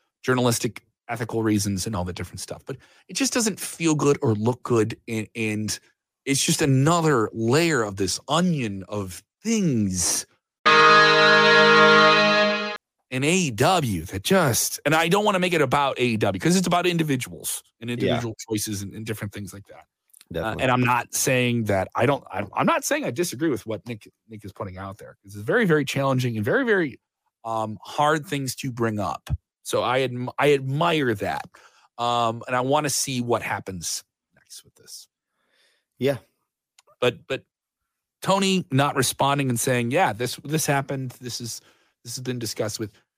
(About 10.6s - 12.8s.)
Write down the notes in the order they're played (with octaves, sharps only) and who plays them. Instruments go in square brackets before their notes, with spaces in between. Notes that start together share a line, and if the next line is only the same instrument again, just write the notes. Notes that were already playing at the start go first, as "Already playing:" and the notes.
[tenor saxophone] D#3 [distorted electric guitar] G#3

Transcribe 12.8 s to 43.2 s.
in AEW that just, and I don't want to make it about AEW because it's about individuals and individual yeah. choices and, and, different things like that. Uh, and I'm not saying that I don't. I'm, I'm, not saying I disagree with what Nick Nick is putting out there because it's very very challenging and very very um, hard things to bring up. So I adm- I admire that, um, and I want to see what happens next with this. Yeah, but but Tony not responding and saying, "Yeah, this this happened. This is this has been discussed with."